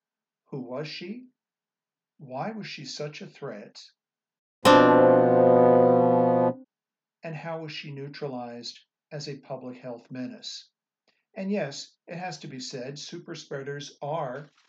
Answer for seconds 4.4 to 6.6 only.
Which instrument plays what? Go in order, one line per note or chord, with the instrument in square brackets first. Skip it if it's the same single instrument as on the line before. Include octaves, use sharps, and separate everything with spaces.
[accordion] B2 F3 B3 [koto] C4 D4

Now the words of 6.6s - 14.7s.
And how was she neutralized as a public health menace? And yes, it has to be said, super spreaders are